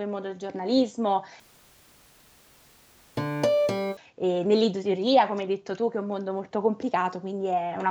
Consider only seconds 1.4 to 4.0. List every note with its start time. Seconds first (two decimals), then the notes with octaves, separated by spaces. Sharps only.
3.17 D3
3.43 D5
3.69 G3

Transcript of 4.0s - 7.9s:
e nell'editoria, come hai detto tu, che è un mondo molto complicato, quindi è una